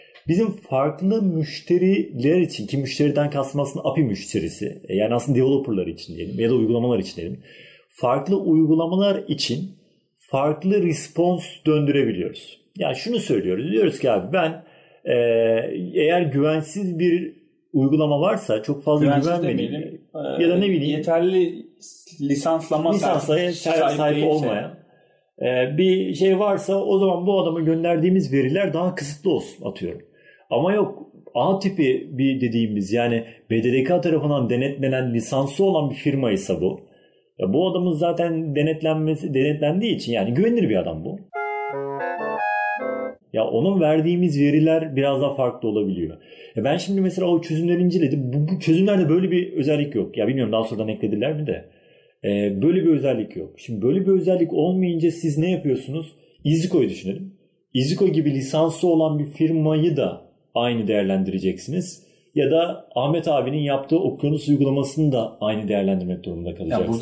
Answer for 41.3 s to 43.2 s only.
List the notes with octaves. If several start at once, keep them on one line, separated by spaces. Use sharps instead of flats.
G#4 F5
C#3
C4 F4 B4 C#5 A5
E2 D3 A3 A5
D#5 F#5 G#5
D2 G2 A3 C4 C5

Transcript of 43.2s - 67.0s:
Ya onun verdiğimiz veriler biraz daha farklı olabiliyor. Ya ben şimdi mesela o çözümleri inceledim. Bu, bu çözümlerde böyle bir özellik yok. Ya bilmiyorum daha sonradan eklediler mi de. Ee, böyle bir özellik yok. Şimdi böyle bir özellik olmayınca siz ne yapıyorsunuz? Iziko'yu düşünelim. Iziko gibi lisanslı olan bir firmayı da aynı değerlendireceksiniz. Ya da Ahmet abinin yaptığı okyanus uygulamasını da aynı değerlendirmek durumunda kalacaksınız.